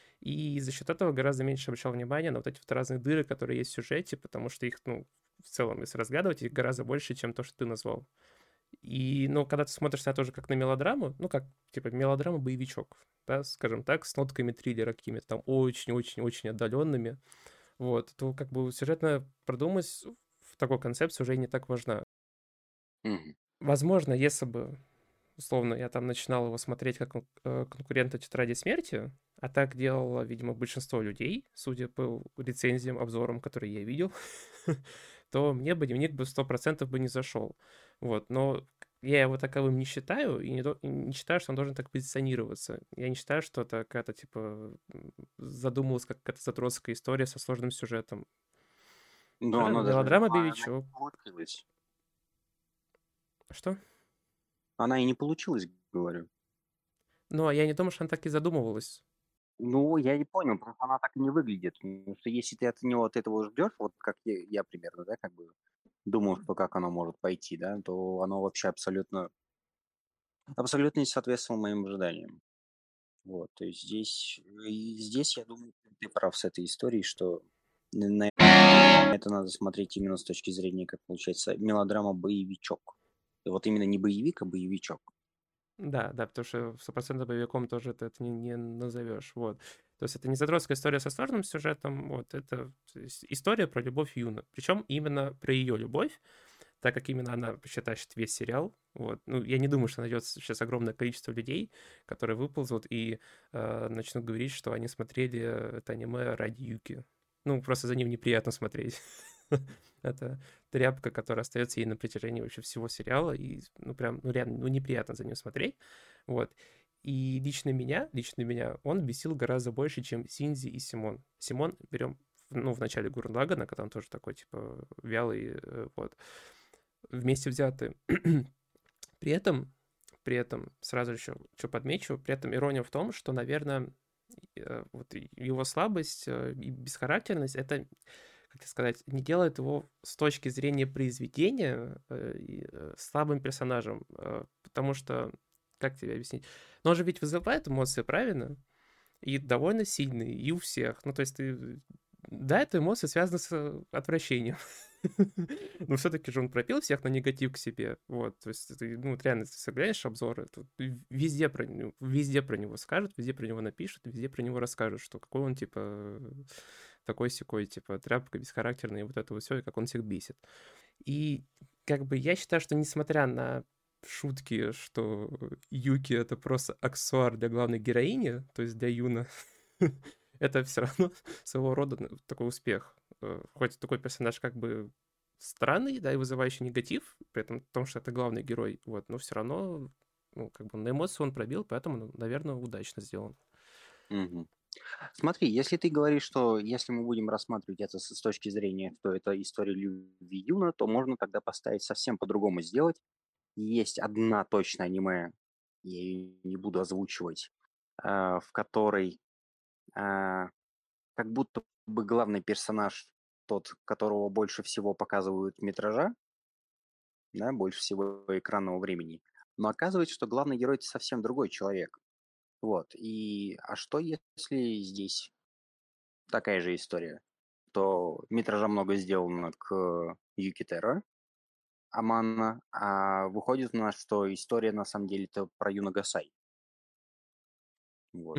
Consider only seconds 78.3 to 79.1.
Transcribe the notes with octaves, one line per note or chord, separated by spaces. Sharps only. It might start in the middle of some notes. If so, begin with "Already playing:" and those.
E2 E3 G3 C#4 F4 F#5 E6 D7
D#4